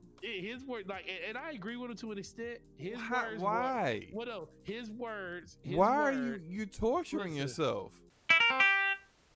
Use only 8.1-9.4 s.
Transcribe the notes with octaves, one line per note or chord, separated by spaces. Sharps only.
E4
A#4
C4
G4